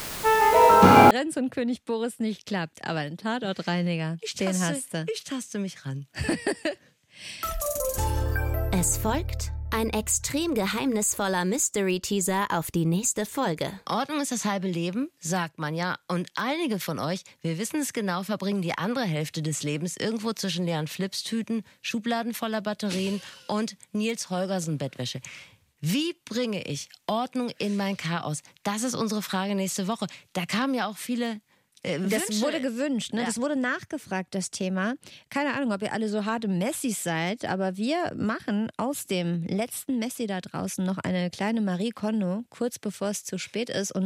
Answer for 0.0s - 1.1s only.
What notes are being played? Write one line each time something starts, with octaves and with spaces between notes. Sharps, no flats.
A4
G#4
A#4 B4 E5 B5
G#3 E6 G6
G#1 C#2 C#3 B3 F4 G#4 F6
A3 E4 G5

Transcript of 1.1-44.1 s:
Renz und König Boris nicht klappt. Aber ein Tatortreiniger, den hast du. ich taste mich ran. Es folgt ein extrem geheimnisvoller Mystery-Teaser auf die nächste Folge. Ordnung ist das halbe Leben, sagt man ja. Und einige von euch, wir wissen es genau, verbringen die andere Hälfte des Lebens irgendwo zwischen leeren Flipstüten, Schubladen voller Batterien und Nils Holgersen Bettwäsche. Wie bringe ich Ordnung in mein Chaos? Das ist unsere Frage nächste Woche. Da kamen ja auch viele Das Wünsche. wurde gewünscht, ne? Ja. Das wurde nachgefragt, das Thema. Keine Ahnung, ob ihr alle so harte Messis seid, aber wir machen aus dem letzten Messi da draußen noch eine kleine Marie Kondo, kurz bevor es zu spät ist und